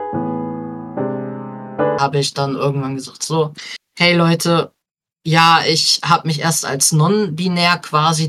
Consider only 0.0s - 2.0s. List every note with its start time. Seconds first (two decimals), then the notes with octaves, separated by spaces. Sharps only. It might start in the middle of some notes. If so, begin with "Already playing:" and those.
Already playing: G#4 B4
0.13 A2 E3 B3
0.97 C3 G#3 D4
1.78 D3 A3 D4 G#4 B4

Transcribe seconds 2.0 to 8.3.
habe ich dann irgendwann gesagt, so, hey Leute, ja, ich habe mich erst als non-binär quasi